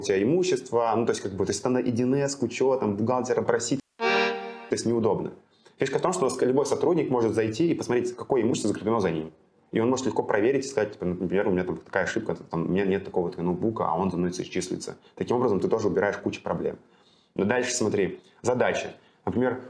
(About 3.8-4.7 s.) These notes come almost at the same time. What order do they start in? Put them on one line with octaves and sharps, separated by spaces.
A#3 G4 G3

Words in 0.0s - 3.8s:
тебя имущества, ну, то есть, как бы, то есть, там на 1С, учетом, бухгалтера просить,